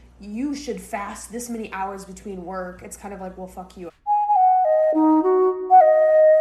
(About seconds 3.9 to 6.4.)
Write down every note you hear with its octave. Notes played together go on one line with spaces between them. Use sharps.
G#5
G#5
F#5
D#5
D#4
F#4
F#5
D#5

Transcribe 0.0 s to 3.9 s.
you should fast this many hours between work, it's kind of like, well, fuck you.